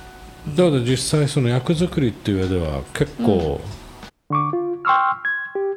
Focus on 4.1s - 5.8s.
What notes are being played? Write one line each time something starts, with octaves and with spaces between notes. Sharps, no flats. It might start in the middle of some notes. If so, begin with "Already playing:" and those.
D3 C#6 D6
F4
G5 C6 C#6 E6 F6
G#6
G4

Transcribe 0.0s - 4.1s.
だから実際その役作りっていう上では結構、もう